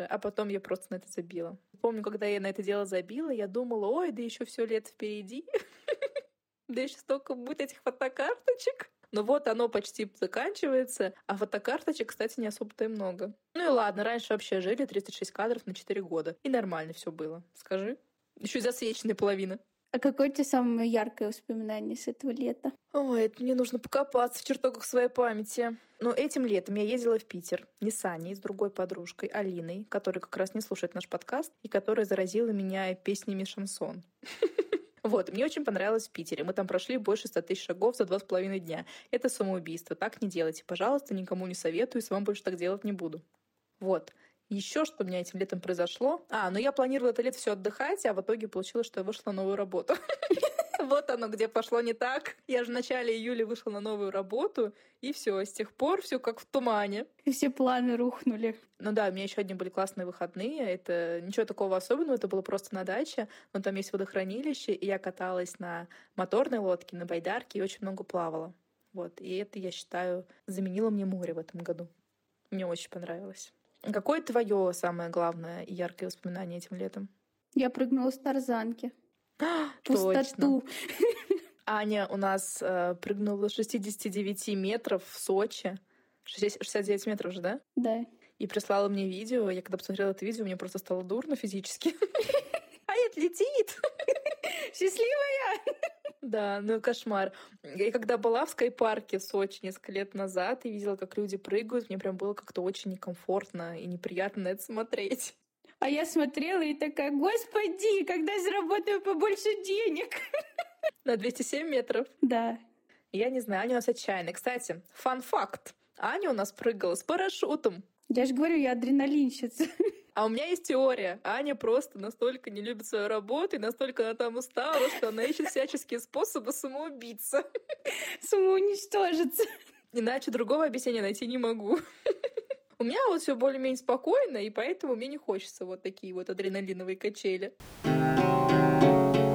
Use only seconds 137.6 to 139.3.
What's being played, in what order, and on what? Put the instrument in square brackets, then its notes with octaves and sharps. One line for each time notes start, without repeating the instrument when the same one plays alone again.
[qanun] C3 D#3 A3
C3 F#3 C4
C3 D#3 F#3
C#3 F#3 A3 C#4
C#3 F#3 A3